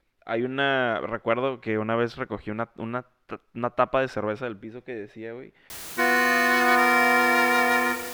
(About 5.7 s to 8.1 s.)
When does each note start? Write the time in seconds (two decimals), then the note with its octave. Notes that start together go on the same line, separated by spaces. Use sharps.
5.98 B3 F4 F#4
6.77 A#4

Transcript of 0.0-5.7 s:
Hay una, recuerdo que una vez recogí una, una, una tapa de cerveza del piso que decía, güey,